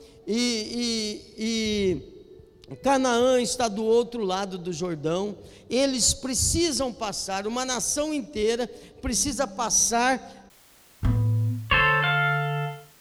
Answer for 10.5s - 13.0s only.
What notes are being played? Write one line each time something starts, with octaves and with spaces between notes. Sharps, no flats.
A2 B3
D3 A4 C5 C#5
A4 F5